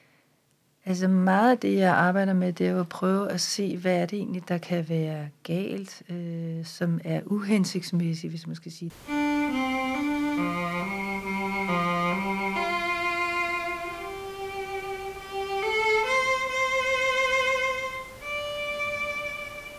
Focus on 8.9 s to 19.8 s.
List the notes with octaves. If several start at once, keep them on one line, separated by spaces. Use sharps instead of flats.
D4
C4
D4
F3
G3
G3
F3
G3
F4
G4
G4
A4
C5
C5
D5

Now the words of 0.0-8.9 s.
Altså meget af det, jeg arbejder med, det er jo at prøve at se, hvad er det egentlig, der kan være galt, øh, som er uhensigtsmæssigt, hvis man skal sige